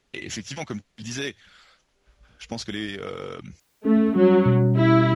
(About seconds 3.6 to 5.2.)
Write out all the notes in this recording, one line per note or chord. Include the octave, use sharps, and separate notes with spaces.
A3 C#4
F#3 G3
B2
E4 G4